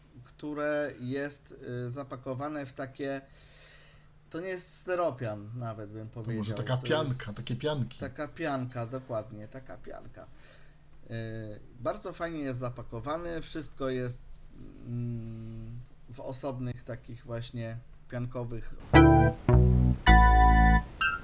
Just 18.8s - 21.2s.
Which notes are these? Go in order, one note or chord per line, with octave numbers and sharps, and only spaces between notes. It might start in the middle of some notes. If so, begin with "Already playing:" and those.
D2 A#2 D3 E4 B4 G5
B1 B2
A1 F#5 B5 A6
E6 F6 G6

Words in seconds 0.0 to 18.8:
które jest y, zapakowane w takie... To nie jest steropian nawet bym To powiedział. może taka To pianka, takie pianki. Taka pianka, dokładnie, taka pianka. Yy, bardzo fajnie jest zapakowany, wszystko jest w osobnych takich właśnie piankowych